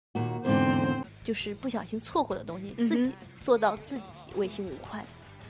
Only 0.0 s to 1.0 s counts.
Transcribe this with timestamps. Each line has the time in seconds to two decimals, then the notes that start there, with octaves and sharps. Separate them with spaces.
0.15 D#2 A#2 F#4
0.45 E2 G#2 D3 C4 C5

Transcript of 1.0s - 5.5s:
就是不小心错过的东西，自己做到自己问心无愧。